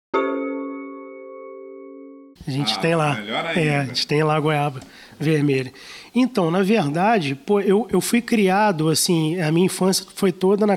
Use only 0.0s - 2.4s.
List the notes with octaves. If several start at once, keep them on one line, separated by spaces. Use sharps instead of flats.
C#4 G4 A4 C5 C#6 C#7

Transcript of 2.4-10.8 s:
A gente ah, tem lá. É, a gente tem lá a goiaba vermelha. Então, na verdade, pô, eu, eu fui criado, assim, a minha infância foi toda na